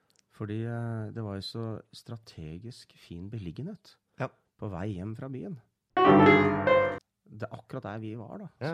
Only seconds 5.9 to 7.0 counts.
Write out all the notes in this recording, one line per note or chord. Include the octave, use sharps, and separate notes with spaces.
F#4
G#1 G2 D3 G3 G4
A4
G#4
C5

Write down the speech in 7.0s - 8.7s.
Det er akkurat der vi var, da. Ja.